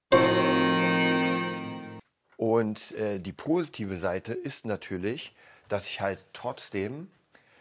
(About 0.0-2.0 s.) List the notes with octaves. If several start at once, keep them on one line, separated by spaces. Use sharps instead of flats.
A2 D#3 F3 C4 F#4 C5 F#5